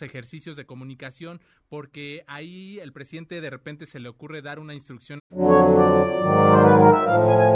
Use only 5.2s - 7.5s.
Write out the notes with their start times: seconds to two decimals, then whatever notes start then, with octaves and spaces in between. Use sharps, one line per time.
5.33 F2 D3 F#3
5.48 C#5
5.77 D5
6.20 G#2 D#3 F#3
6.51 C5
6.63 B4
6.78 A#4
6.92 E5
7.06 A2 F3 F5
7.28 G#5
7.38 G#5